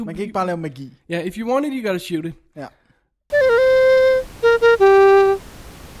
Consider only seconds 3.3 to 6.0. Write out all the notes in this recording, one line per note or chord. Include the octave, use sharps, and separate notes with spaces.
D5
C5
A#4
C5
A#4
A#4
G4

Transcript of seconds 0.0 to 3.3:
Du, Man kan ikke bare lave magi. Ja, if you want it, you gotta shoot it. Ja.